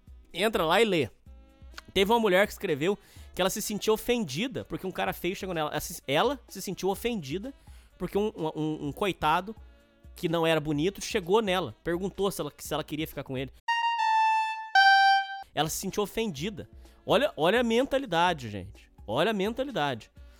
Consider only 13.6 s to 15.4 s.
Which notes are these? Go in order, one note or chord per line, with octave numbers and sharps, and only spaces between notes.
A#5
A#5
A5
G5